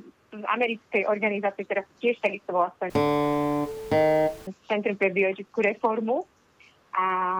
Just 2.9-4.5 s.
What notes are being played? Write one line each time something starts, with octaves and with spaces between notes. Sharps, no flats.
D3
D#3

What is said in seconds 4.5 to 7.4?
Centrum pre bioetickú reformu. a